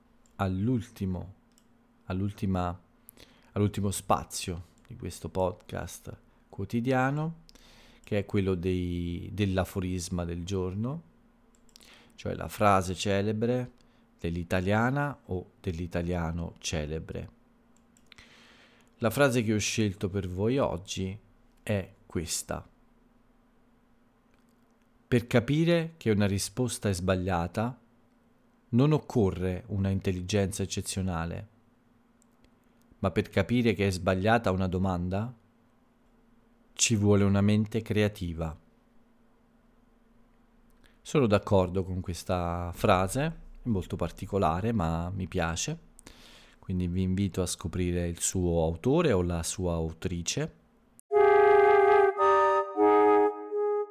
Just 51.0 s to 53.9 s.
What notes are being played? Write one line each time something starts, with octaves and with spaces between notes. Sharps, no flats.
G4 G#4 F5
G4 D5 A#5 D#6
D#4 G#4 F#5
G#4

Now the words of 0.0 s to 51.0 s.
all'ultimo, all'ultima, all'ultimo spazio di questo podcast quotidiano, che è quello dei, dell'aforisma del giorno, cioè la frase celebre dell'italiana o dell'italiano celebre. La frase che ho scelto per voi oggi è questa. Per capire che una risposta è sbagliata, non occorre una intelligenza eccezionale, ma per capire che è sbagliata una domanda, ci vuole una mente creativa. Sono d'accordo con questa frase, è molto particolare, ma mi piace, quindi vi invito a scoprire il suo autore o la sua autrice